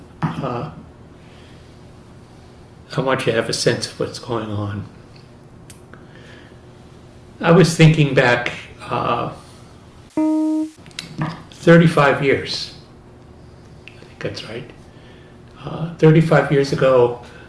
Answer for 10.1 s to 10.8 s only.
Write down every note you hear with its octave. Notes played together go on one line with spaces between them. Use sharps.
D#4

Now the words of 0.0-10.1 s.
uh, I want you to have a sense of what's going on. I was thinking back uh,